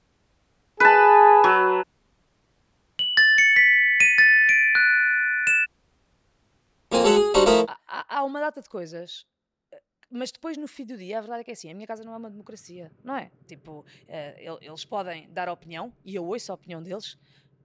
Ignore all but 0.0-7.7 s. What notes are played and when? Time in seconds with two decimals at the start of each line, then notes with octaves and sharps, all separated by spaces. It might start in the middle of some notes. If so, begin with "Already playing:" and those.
0.80 G#4 B4 A5
1.44 F#3
2.99 F#7
3.17 A6
3.38 C#7
3.56 B6
4.00 D#7
4.18 A6
4.49 D7
4.75 F#6
5.47 E7
6.92 F2 A#3 C4 G#5
7.04 F#3 G#3 A4 C#5 E5 F#5
7.16 G#4
7.34 G3 C4 D4 D#4 F#4
7.46 F3 A3 E4 A#4 E5 D#6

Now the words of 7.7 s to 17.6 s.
há- Há, uma data de coisas, mas depois no fim do dia a verdade é que é assim: a minha casa não é uma democracia, não é? Tipo, eh, el- eles podem dar opinião e eu ouço a opinião deles,